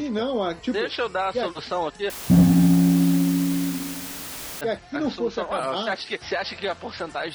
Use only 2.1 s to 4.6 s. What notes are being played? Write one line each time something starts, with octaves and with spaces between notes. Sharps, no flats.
F3 C4 C#4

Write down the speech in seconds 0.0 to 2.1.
Sim, não, tipo, Deixa eu dar a solução aqui.